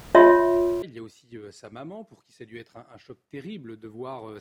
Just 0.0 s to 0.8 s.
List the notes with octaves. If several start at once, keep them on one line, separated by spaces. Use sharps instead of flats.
F4 C#5 E5 C6